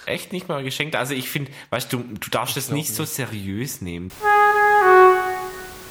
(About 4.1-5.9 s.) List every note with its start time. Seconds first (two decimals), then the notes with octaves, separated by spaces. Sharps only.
4.23 G#4
4.52 G#4
4.82 F#4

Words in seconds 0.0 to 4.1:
Echt nicht mal geschenkt. Also ich finde, weißt du, du darfst das glaub nicht so seriös nehmen.